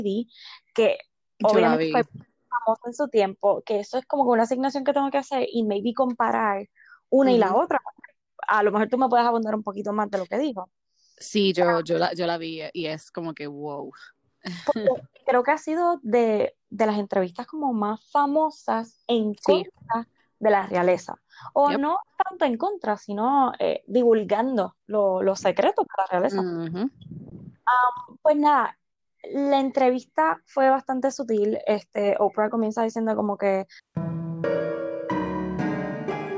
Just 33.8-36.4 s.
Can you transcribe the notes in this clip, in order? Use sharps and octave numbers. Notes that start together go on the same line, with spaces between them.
E3
E4 A#4 B4 C#5 D5
D2 F#3 D#4 B5
D3 D#3 G#3 A#3 D#4
G4 G#4 E5 G#5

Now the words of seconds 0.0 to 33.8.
Di, que Yo obviamente vi. fue famosa en su tiempo, que eso es como una asignación que tengo que hacer y maybe comparar una y la otra. A lo mejor tú me puedes abundar un poquito más de lo que dijo. Sí, yo, yo la, yo la vi y es como que wow. Porque creo que ha sido de, de las entrevistas como más famosas en Sí, contra de la realeza. O yep. no tanto en contra, sino eh, divulgando lo- los secretos de la realeza. Ujú. Pues nada, la entrevista fue bastante sutil. Este, Oprah comienza diciendo como que